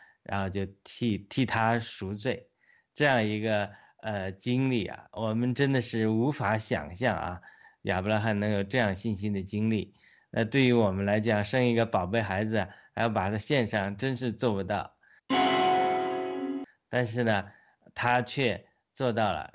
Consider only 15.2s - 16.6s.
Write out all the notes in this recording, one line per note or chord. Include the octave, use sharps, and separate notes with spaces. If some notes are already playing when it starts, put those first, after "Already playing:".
C4 C#4 E4 F#4 G#4 F#5